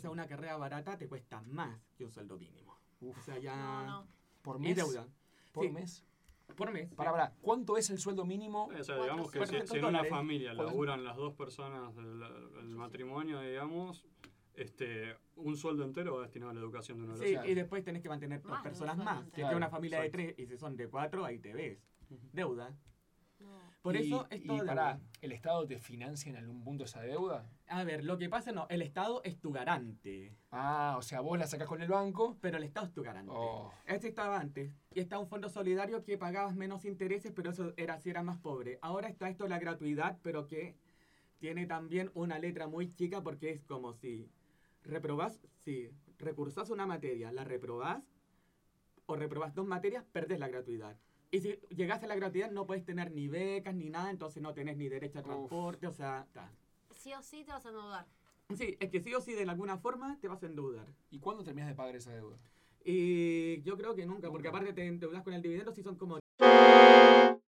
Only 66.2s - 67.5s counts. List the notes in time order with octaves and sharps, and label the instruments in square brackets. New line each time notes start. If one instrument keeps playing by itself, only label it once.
[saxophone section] A#3 B3 F#4 G#4 C5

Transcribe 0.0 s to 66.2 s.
O sea, una carrera barata te cuesta más que un sueldo mínimo. o sea, ya... No, no. ¿Por Y mes? deuda. ¿Por Sí. mes? Por mes. Para, para, ¿cuánto es el sueldo mínimo? O sea, digamos que si, 400 si en una familia laburan las dos personas del, del matrimonio, digamos, este, un sueldo entero va destinado a la educación de de los Sí, y después tenés que mantener dos de personas más. Que, entero. que una familia de Exacto. tres, y si son de cuatro, ahí te ves. Deuda. No. Por Y- eso es y todo deuda. ¿el Estado te financia en algún punto esa deuda? A ver, lo que pasa no, el Estado es tu garante. Ah, o sea, vos la sacás con el banco. Pero el Estado es tu garante. Oh. Este estaba antes. Y está un fondo solidario que pagabas menos intereses, pero eso era si eras más pobre. Ahora está esto la gratuidad, pero que tiene también una letra muy chica porque es como si reprobás, si recursás una materia, la reprobás, o reprobás dos materias, perdés la gratuidad. Y si llegás a la gratuidad no puedes tener ni becas ni nada, entonces no tenés ni derecho a transporte, o sea, ta. Sí o sí te vas a endeudar. Sí, es que sí o sí de alguna forma te vas a endeudar. ¿Y cuándo terminas de pagar esa deuda? Y yo creo que nunca, porque aparte te endeudas con el dividendo si son como